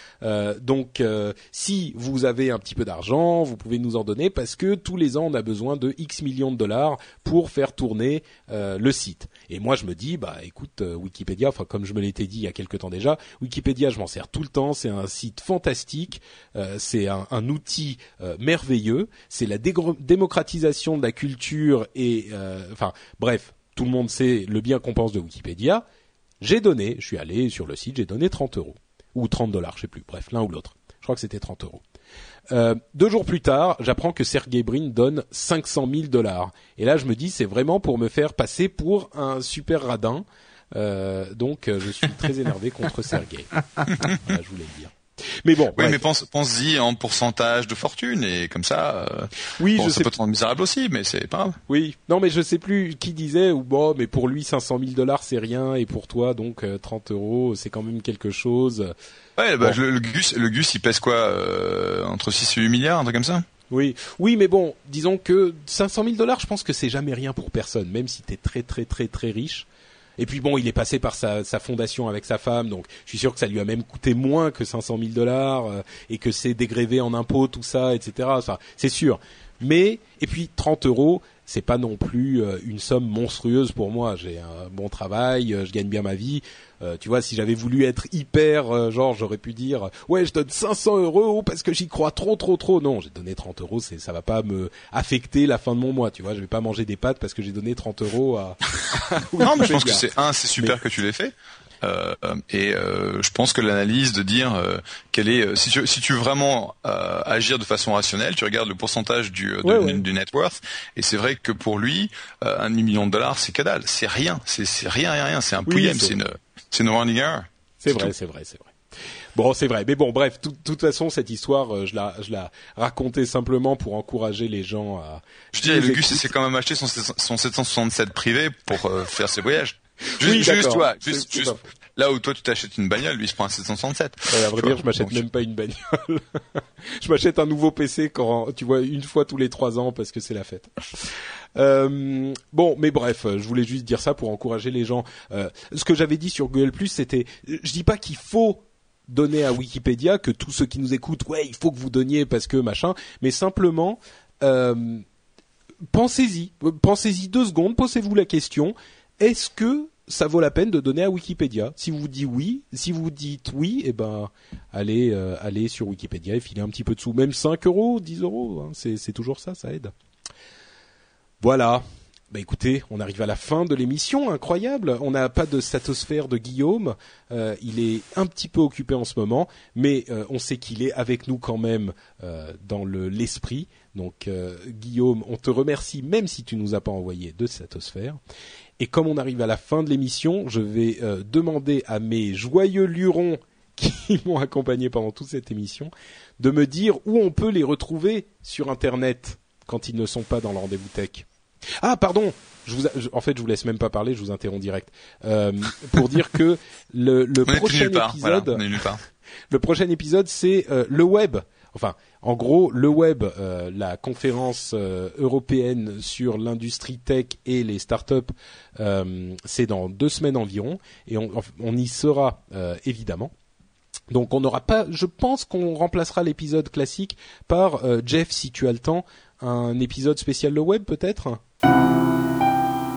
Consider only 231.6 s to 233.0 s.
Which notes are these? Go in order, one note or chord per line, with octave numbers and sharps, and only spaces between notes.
C#2 C3 E3 F#5
G5